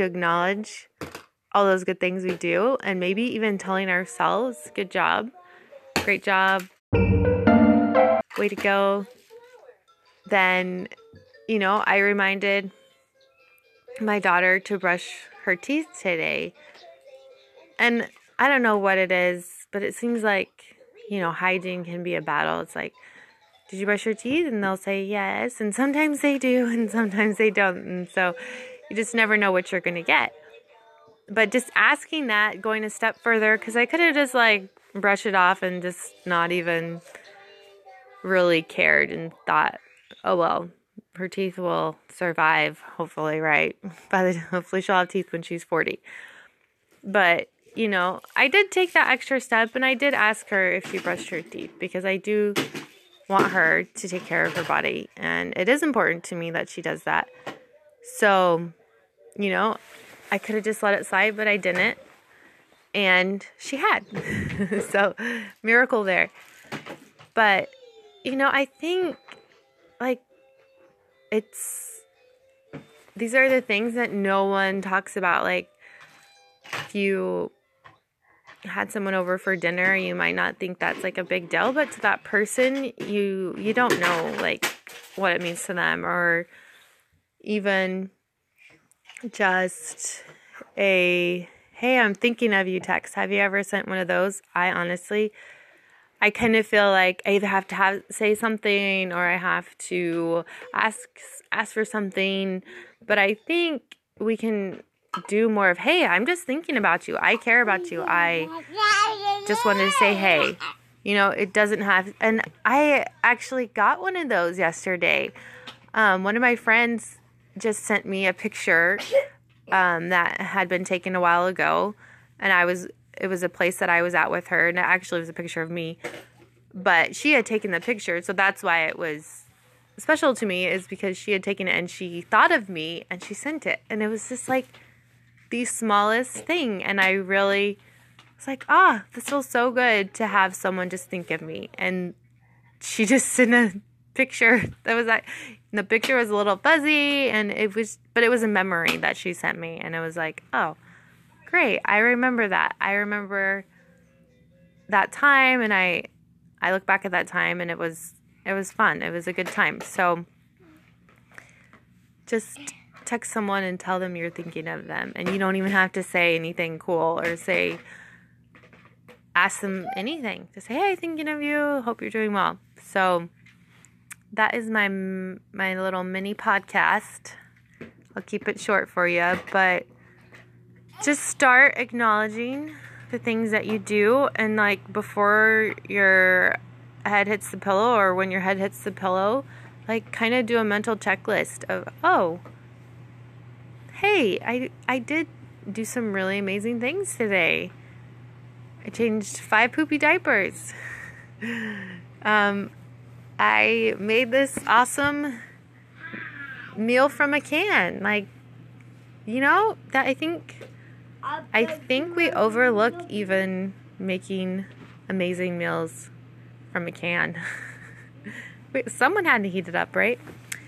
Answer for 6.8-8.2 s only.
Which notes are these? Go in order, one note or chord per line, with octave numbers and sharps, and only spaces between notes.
B1 E2 G2 A#4 D7 E7
B4
A3 A#3 D4 D5 D#5 F5
C5 E5 F#5 G5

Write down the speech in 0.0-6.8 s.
acknowledge all those good things we do, and maybe even telling ourselves, good job, great job,